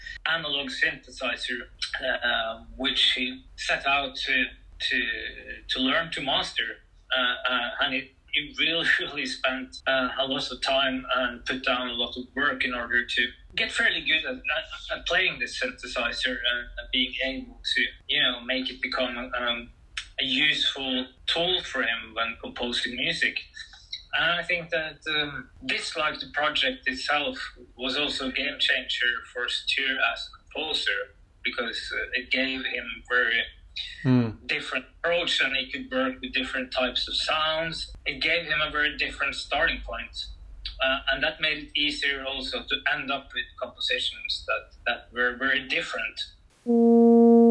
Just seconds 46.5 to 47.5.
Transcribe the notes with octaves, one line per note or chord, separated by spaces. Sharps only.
A#3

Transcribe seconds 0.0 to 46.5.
analog synthesizer, uh, which he set out to to to learn to master, uh, uh, and it you really, really spent uh, a lot of time and put down a lot of work in order to get fairly good at, at, at playing this synthesizer and, and, being able to, you know, make it become um, a useful tool for him when composing music. And I think that um, this, like the project itself, was also a game changer for Satyr as a composer because uh, it gave him very mm. different approach and he could work with different types of sounds. It gave him a very different starting point. Uh, and that made it easier also to end up with compositions that, that were very different.